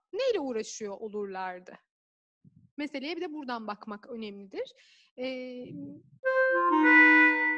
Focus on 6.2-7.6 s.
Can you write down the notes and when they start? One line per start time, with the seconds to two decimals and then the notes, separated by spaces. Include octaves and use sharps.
6.25 C5
6.52 F4
6.71 D#4
6.84 B4